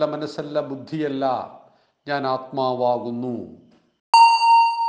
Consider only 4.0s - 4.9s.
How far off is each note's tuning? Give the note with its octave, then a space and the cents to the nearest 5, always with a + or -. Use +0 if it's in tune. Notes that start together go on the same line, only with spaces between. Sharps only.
A#5 -20